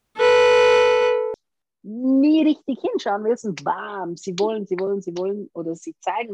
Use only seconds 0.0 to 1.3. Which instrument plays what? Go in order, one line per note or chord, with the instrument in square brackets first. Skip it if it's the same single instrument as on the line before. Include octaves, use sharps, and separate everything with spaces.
[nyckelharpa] A4 B4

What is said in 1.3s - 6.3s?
nie richtig hinschauen willst und bam, sie wollen, sie wollen, sie wollen oder sie zeigen